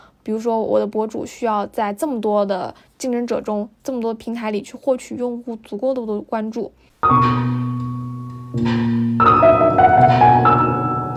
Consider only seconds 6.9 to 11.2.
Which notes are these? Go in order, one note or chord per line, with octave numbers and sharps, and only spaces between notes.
D#6
B2 C#6
A#2
E6
D#6
E5
E5
F#5
B2 F#5
G#5
E6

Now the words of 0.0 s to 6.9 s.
比如说，我的博主需要在这么多的竞争者中，这么多平台里去获取用户足够多的关注，